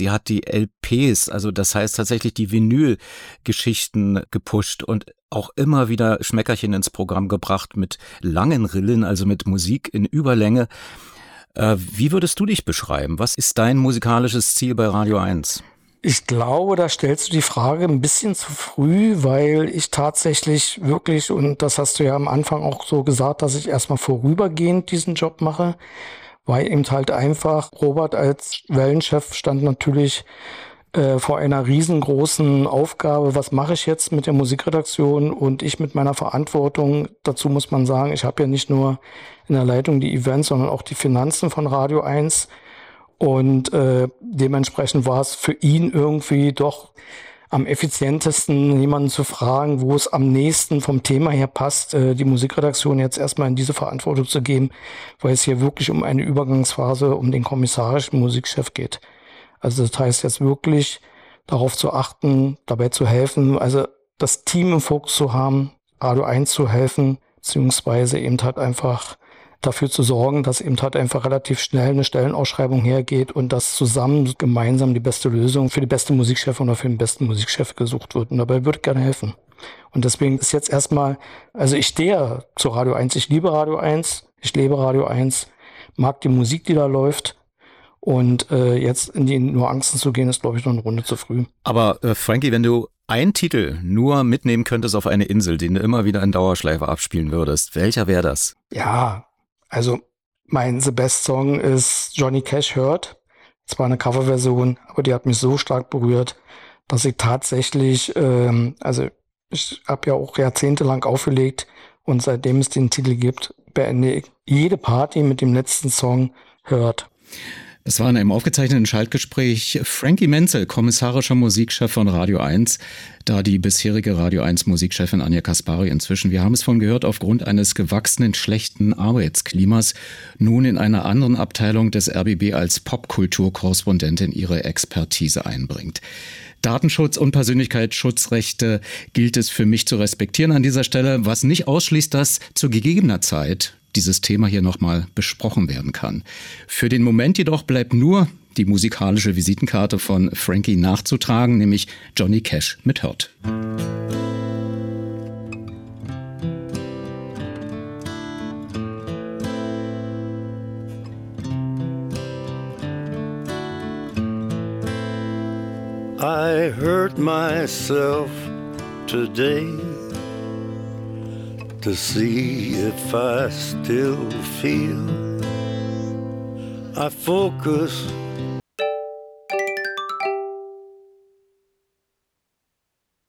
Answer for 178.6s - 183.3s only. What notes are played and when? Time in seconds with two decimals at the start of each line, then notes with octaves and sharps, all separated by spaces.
178.79 A4 D5 G5 E7
179.50 G4 D5 G5 D7
179.59 B6
179.67 D7
179.77 A6
179.85 G6
179.97 D6
180.09 E6
180.20 G4 E5 G5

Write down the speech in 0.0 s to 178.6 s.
Sie hat die LPs, also das heißt tatsächlich die Vinylgeschichten gepusht und auch immer wieder Schmeckerchen ins Programm gebracht mit langen Rillen, also mit Musik in Überlänge. Äh, wie würdest du dich beschreiben? Was ist dein musikalisches Ziel bei Radio 1? Ich glaube, da stellst du die Frage ein bisschen zu früh, weil ich tatsächlich wirklich, und das hast du ja am Anfang auch so gesagt, dass ich erstmal vorübergehend diesen Job mache, weil eben halt einfach Robert als Wellenchef stand natürlich äh, vor einer riesengroßen Aufgabe, was mache ich jetzt mit der Musikredaktion und ich mit meiner Verantwortung. Dazu muss man sagen, ich habe ja nicht nur in der Leitung die Events, sondern auch die Finanzen von Radio 1. Und äh, dementsprechend war es für ihn irgendwie doch am effizientesten, jemanden zu fragen, wo es am nächsten vom Thema her passt, äh, die Musikredaktion jetzt erstmal in diese Verantwortung zu geben, weil es hier wirklich um eine Übergangsphase, um den kommissarischen Musikchef geht. Also das heißt jetzt wirklich darauf zu achten, dabei zu helfen, also das Team im Fokus zu haben, Radio 1 zu helfen, beziehungsweise eben halt einfach dafür zu sorgen, dass eben halt einfach relativ schnell eine Stellenausschreibung hergeht und dass zusammen gemeinsam die beste Lösung für die beste Musikchef oder für den besten Musikchef gesucht wird. Und dabei würde ich gerne helfen. Und deswegen ist jetzt erstmal, also ich stehe zu Radio 1, ich liebe Radio 1, ich lebe Radio 1, mag die Musik, die da läuft, und äh, jetzt in die Nuancen zu gehen, ist, glaube ich, noch eine Runde zu früh. Aber äh, Frankie, wenn du einen Titel nur mitnehmen könntest auf eine Insel, den du immer wieder in Dauerschleife abspielen würdest, welcher wäre das? Ja, also mein The Best Song ist Johnny Cash Hurt. Zwar eine Coverversion, aber die hat mich so stark berührt, dass ich tatsächlich, ähm, also ich habe ja auch jahrzehntelang aufgelegt und seitdem es den Titel gibt, beende ich jede Party mit dem letzten Song Hurt. Es war in einem aufgezeichneten Schaltgespräch Frankie Menzel, kommissarischer Musikchef von Radio 1, da die bisherige Radio 1 Musikchefin Anja Kaspari inzwischen, wir haben es von gehört, aufgrund eines gewachsenen schlechten Arbeitsklimas nun in einer anderen Abteilung des RBB als Popkulturkorrespondentin ihre Expertise einbringt. Datenschutz und Persönlichkeitsschutzrechte gilt es für mich zu respektieren an dieser Stelle, was nicht ausschließt, dass zu gegebener Zeit dieses Thema hier nochmal besprochen werden kann. Für den Moment jedoch bleibt nur die musikalische Visitenkarte von Frankie nachzutragen, nämlich Johnny Cash mit Hurt. I hurt myself today to see if I still feel. I focus